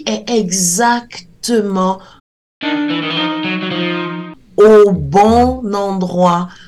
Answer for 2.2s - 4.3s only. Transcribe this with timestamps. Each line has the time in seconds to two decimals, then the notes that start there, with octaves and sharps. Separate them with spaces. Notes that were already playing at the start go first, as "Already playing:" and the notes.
2.63 D#3 D4
2.90 E3
3.03 D#3
3.10 E3
3.16 F3 D#4
3.44 F#3
3.63 F#3
3.71 F3 D#4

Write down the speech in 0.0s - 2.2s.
est exactement